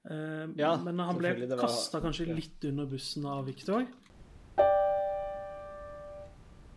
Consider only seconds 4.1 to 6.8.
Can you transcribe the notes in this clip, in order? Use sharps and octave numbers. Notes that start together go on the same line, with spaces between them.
D5 G5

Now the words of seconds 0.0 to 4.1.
Ja, men han ble var... kasta kanskje litt under bussen av Viktor.